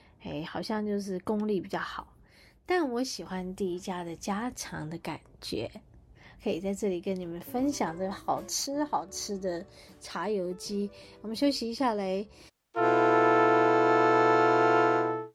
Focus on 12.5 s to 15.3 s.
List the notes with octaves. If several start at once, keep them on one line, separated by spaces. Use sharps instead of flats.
B2 E4 F4 A4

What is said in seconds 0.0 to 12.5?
哎好像就是功力比较好。但我喜欢第一家的家常的感觉，可以在这里跟你们分享这个好吃好吃的茶油鸡。我们休息一下来，